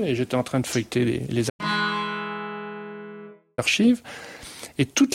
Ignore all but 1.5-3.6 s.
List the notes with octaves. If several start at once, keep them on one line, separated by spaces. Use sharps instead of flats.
E3 G#3